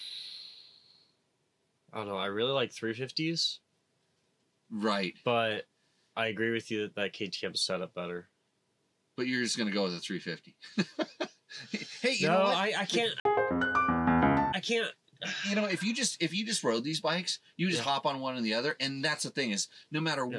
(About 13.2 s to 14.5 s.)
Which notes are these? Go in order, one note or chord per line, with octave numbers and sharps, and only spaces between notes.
G#4
C5
F2
F#6
D6
E2
E2
C#2
A5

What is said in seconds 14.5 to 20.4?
I can't. you know, if you just if you just rode these bikes, you just Yeah. hop on one and the other, and that's the thing is, no matter Yeah.